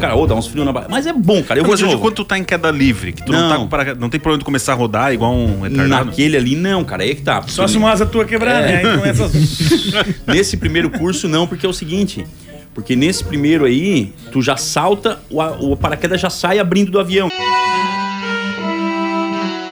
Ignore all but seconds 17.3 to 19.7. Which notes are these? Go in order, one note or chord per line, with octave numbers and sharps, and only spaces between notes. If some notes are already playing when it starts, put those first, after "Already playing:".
Already playing: F#4
B4
F#3
G3
A#4
E4
G3
F#3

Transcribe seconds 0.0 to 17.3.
cara, ô, dá uns frios na barra. Mas é bom, cara. Eu Não, vou mas de quando tu tá em queda livre, que tu não, Não. tá com para... Não tem problema de começar a rodar igual um retardado? Naquele ali, não, cara. Aí é que tá. Só se uma asa tua quebrar, né? Aí começa. Nesse primeiro curso, não, porque é o seguinte. Porque nesse primeiro aí, tu já salta, o, o paraquedas já sai abrindo do avião,